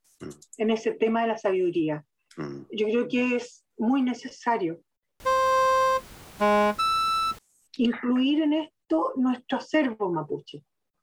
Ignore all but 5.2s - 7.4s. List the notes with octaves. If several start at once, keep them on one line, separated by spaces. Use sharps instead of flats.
C5
G#3
E6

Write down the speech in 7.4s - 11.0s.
incluir en esto nuestro acervo mapuche,